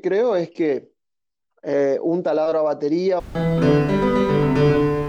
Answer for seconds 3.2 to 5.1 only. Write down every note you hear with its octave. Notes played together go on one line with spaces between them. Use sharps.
E3
C3
D3
G3
B3
G3
D3
C3
D3
D3